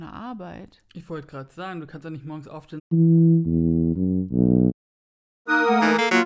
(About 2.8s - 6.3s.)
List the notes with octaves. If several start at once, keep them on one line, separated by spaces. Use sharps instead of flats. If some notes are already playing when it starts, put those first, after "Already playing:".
E3
E2
F#2
B1
A#3 D#4 A#4 D#6 F#6
A3 F#5
E3 D#4
A#3 A4
F#3 A#3 F4